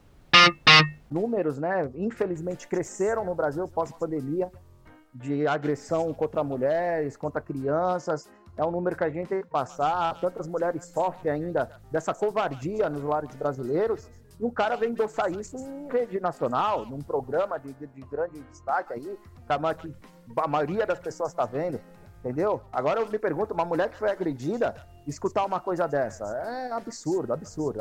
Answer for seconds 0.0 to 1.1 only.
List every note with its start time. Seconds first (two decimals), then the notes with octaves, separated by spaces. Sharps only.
0.34 F3
0.68 D#3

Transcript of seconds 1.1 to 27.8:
números, né? Infelizmente cresceram no Brasil pós-pandemia de agressão contra mulheres, contra crianças é um número que a gente tem que passar. Tantas mulheres sofrem ainda dessa covardia nos lares brasileiros. E um cara vem endossar isso em rede nacional, num programa de, de, de grande destaque aí, que a maioria das pessoas está vendo. Entendeu? Agora eu me pergunto, uma mulher que foi agredida, escutar uma coisa dessa. É absurdo, absurdo,